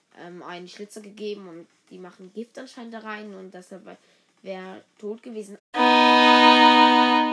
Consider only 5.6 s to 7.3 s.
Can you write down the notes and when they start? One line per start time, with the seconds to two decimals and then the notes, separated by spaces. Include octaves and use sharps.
5.76 B3 D#4